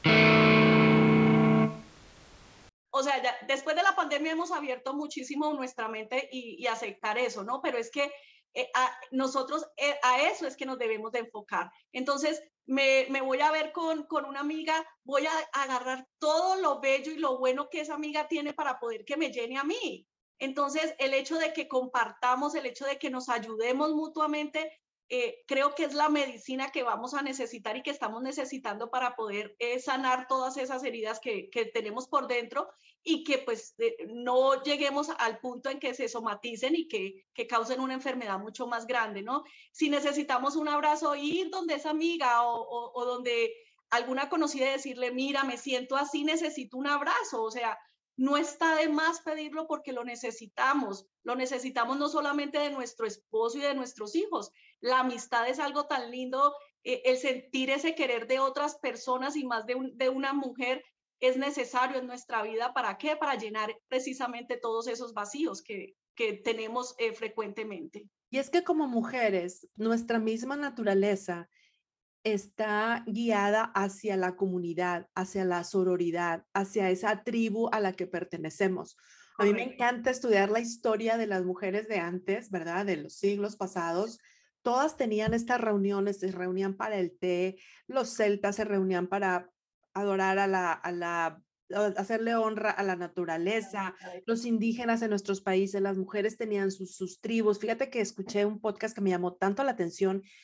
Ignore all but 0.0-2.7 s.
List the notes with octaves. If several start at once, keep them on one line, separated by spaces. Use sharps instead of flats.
D#3 A3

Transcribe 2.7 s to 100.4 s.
o sea, después de la pandemia hemos abierto muchísimo nuestra mente y, aceptar eso, ¿no? Pero es que eh, a, nosotros eh, a eso es que nos debemos de enfocar. Entonces, me, voy a ver con, con una amiga, voy a agarrar todo lo bello y lo bueno que esa amiga tiene para poder que me llene a mí. Entonces, el hecho de que compartamos, el hecho de que nos ayudemos mutuamente, eh, creo que es la medicina que vamos a necesitar y que estamos necesitando para poder sanar todas esas heridas que, que, tenemos por dentro y que pues no lleguemos al punto en que se somaticen y que, que, causen una enfermedad mucho más grande, ¿no? Si necesitamos un abrazo, ir donde esa amiga o, o, donde alguna conocida decirle, mira, me siento así, necesito un abrazo, o sea, no está de más pedirlo porque lo necesitamos. Lo necesitamos no solamente de nuestro esposo y de nuestros hijos. La amistad es algo tan lindo. Eh, el sentir ese querer de otras personas y más de, una mujer es necesario en nuestra vida. ¿Para qué? Para llenar precisamente todos esos vacíos que, tenemos eh, frecuentemente. Y es que como mujeres, nuestra misma naturaleza está guiada hacia la comunidad, hacia la sororidad, hacia esa tribu a la que pertenecemos. A mí me encanta estudiar la historia de las mujeres de antes, ¿verdad? De los siglos pasados. Todas tenían estas reuniones, se reunían para el té, los celtas se reunían para adorar a la, a la hacerle honra a la naturaleza, los indígenas en nuestros países, las mujeres tenían sus, sus, tribus. Fíjate que escuché un podcast que me llamó tanto la atención.